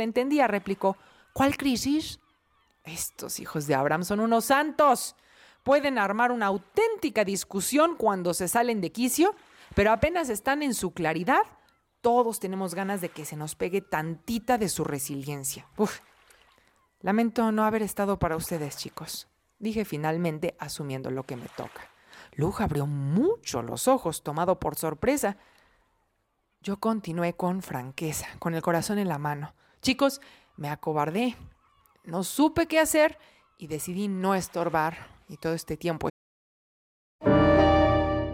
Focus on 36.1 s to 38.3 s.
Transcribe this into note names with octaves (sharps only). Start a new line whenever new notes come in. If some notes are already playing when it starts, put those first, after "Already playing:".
G1 E2 A#2 D3 G3 D#4 D5
G4 D#5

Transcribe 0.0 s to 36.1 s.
le entendía, replicó, ¿Cuál crisis? Estos hijos de Abraham son unos santos. Pueden armar una auténtica discusión cuando se salen de quicio, pero apenas están en su claridad, todos tenemos ganas de que se nos pegue tantita de su resiliencia. Uf. Lamento no haber estado para ustedes, chicos, dije finalmente asumiendo lo que me toca. Luz abrió mucho los ojos, tomado por sorpresa. Yo continué con franqueza, con el corazón en la mano. Chicos, me acobardé. No supe qué hacer y decidí no estorbar. Y todo este tiempo